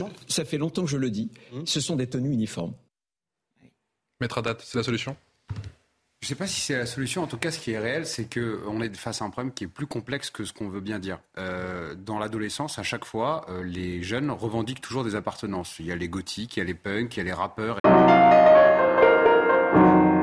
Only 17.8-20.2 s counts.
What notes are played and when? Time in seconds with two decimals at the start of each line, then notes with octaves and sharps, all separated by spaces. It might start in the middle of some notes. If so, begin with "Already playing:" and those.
17.84 C2 C3 F#3 D#5
18.08 F5
18.31 D#5
18.46 D#5
18.55 C#5
18.79 C5
18.98 C5
19.02 A#4
19.26 A#4
19.49 C5
19.73 F2 D#3 F#3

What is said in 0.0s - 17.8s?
ça fait longtemps que je le dis, hum. ce sont des tenues uniformes. Mettre à date, c'est la solution? Je ne sais pas si c'est la solution. En tout cas, ce qui est réel, c'est qu'on est face à un problème qui est plus complexe que ce qu'on veut bien dire. Euh, dans l'adolescence, à chaque fois, euh, les jeunes revendiquent toujours des appartenances. Il y a les gothiques, il y a les punks, il y a les rappeurs,